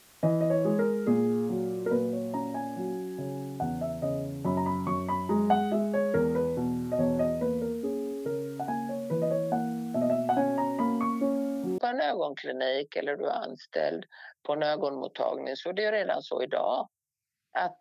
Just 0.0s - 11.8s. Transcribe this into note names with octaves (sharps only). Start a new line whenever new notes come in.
E3 D#5
D#5
C#5
G#3
A#4
A#2 G#4
F#3
A#4
A#2 B4
C#5
C#4 A#5
G#5
F#3
C#3
E2 F#5
E5
C#3 D#5
F#2 B5
A#5
B5
F#2 C#6
B5
G#3 A#5
F#5
G#3 E5
C#5
E2 A#4
B4
B2
D#5
E2 C#5
D#5
A#3 B4
A#4
C#4 G#4
C#3 A#4
F#5
A#3 G#5
C#5
E3 B4
D#5
C#5
A#3 F#5
B2 E5
D#5
E5
F#5
C#4 G#5
A#5
A#3 B5
C#6
C#4
F#3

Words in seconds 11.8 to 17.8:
på en ögonklinik eller du är anställd på en ögonmottagning så är det redan så idag att